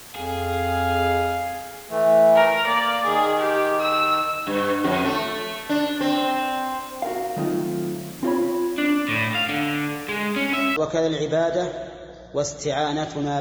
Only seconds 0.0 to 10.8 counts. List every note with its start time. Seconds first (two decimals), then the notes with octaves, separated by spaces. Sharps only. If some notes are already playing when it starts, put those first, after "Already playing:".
0.16 F2 G#4 F5
1.90 E3 A3
2.36 A#4
2.67 A#3 D5
3.04 D#3 G#4
3.39 G4
3.79 E6
4.47 G2
4.84 F2
5.05 A3
5.69 D4
6.01 C4
7.02 F#4 A#4 F5
7.36 D#3 F#3 A3 C4 D#4 F4
8.23 C4 F4 C#5 B5
8.78 D4
9.09 A2
9.35 F5
9.49 D3
10.08 G#3
10.36 C#4
10.53 E5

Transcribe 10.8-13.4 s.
وكذا العبادة واستعانتنا